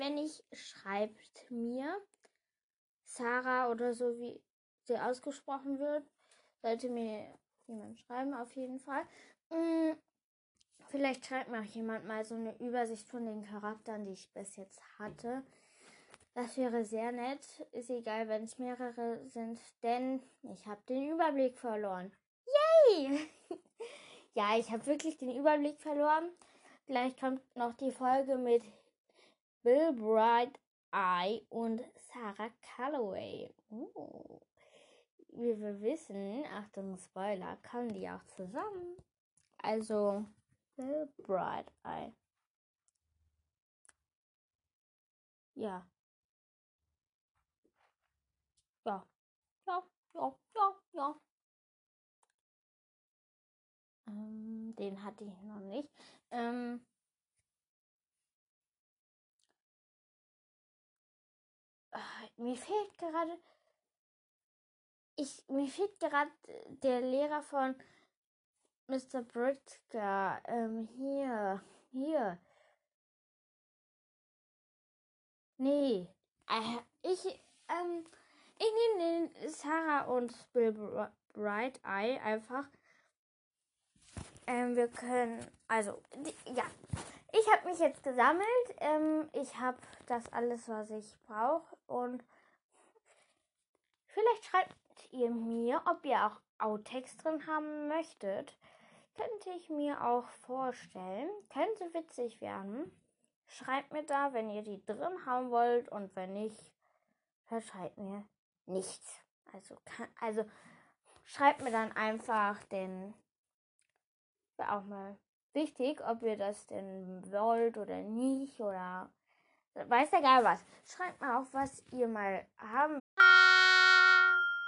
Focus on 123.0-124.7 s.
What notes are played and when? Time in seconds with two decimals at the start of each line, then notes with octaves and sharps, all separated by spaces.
123.20 F#4 F6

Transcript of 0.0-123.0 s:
wenn ich schreibt mir. Sarah oder so wie sie ausgesprochen wird. Sollte mir jemand schreiben, auf jeden Fall. Hm, vielleicht schreibt mir auch jemand mal so eine Übersicht von den Charakteren, die ich bis jetzt hatte. Das wäre sehr nett. Ist egal, wenn es mehrere sind, denn ich habe den Überblick verloren. Yay! ja, ich habe wirklich den Überblick verloren. Gleich kommt noch die Folge mit Bill Bright Eye und Sarah Calloway. Uh. Wie wir wissen, Achtung, Spoiler, kommen die auch zusammen. Also, Bill Bright Eye. Ja. Ja. Ja, ja, ja, ja. Ähm, den hatte ich noch nicht. Ähm, ach, mir fehlt gerade. Ich, mir fehlt gerade der Lehrer von Mr. Britka. Ähm, hier. Hier. Nee. Äh, ich, ähm, ich nehme den Sarah und Bill Bright Eye einfach. Ähm, wir können, also, die, ja. Ich habe mich jetzt gesammelt. Ähm, ich habe das alles, was ich brauche. Und vielleicht schreibt ihr mir, ob ihr auch Outtakes drin haben möchtet. Könnte ich mir auch vorstellen. Könnte witzig werden. Schreibt mir da, wenn ihr die drin haben wollt. Und wenn nicht, schreibt mir nichts. Also, kann, also schreibt mir dann einfach den auch mal wichtig, ob ihr das denn wollt oder nicht oder weiß ja gar was. Schreibt mal auf, was ihr mal haben